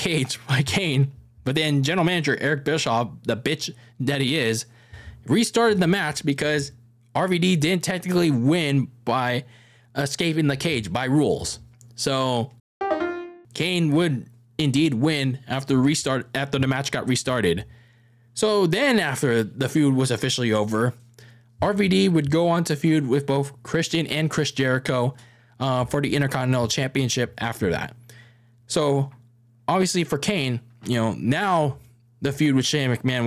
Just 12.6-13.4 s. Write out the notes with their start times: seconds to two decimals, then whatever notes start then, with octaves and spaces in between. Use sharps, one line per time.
12.81 G4
12.91 D#4
13.00 F4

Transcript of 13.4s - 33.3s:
Kane would indeed win after restart after the match got restarted. So then after the feud was officially over, RVD would go on to feud with both Christian and Chris Jericho uh, for the Intercontinental Championship after that. So obviously for Kane, you know, now the feud with Shane McMahon